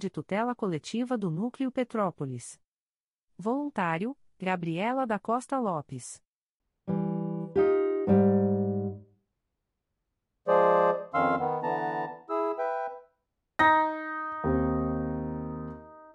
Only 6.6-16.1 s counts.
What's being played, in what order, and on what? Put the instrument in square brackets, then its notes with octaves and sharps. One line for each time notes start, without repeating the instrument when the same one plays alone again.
[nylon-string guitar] E3 G3
D#4 F4 G4
G#2 G3
[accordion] F3 G#3 G#4 C5 D5
F2 D#3 C#4 F5 C6 E6
D#3 B3
D3 E3 B3 A5 A#5
E4 G#4 E6
B4 E5 G5
[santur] D#4 [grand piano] A#6
[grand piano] D#2 C4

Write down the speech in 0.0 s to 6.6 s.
de Tutela Coletiva do Núcleo Petrópolis. Voluntário, Gabriela da Costa Lopes.